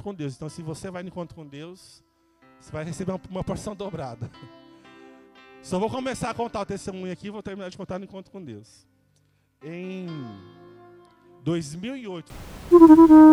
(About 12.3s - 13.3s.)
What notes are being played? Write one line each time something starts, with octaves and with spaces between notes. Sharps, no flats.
F4
E4
D#4
E4
D#4